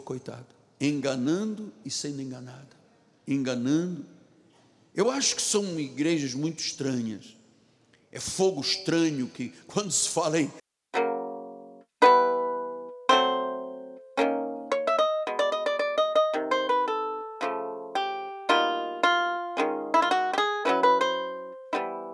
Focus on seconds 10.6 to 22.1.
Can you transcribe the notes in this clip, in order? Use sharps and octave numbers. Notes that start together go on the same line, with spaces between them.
C#3 F#3 A#3
E3 G3 B3 D#4 B4
F#3 A3 C4 C5
D#3 F#3 A#3 C#4
C#5
E5
D#5
B2 G#3
D5
D#5
D5
D5
D#5
D#5
C3 D#3
C5
B4
A4
C#3 F3 A3
G4
B2 G3 A#3 D#4 F4
F4
D#3 G#3 C#4
E4
F4
F#4
G4
G#4
F#3 A#3 C#4 E4 B4
B4
C5
E3 G3 B3 E4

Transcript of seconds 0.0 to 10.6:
coitada, enganando e sendo enganada enganando. Eu acho que são igrejas muito estranhas. É fogo estranho que, quando se fala em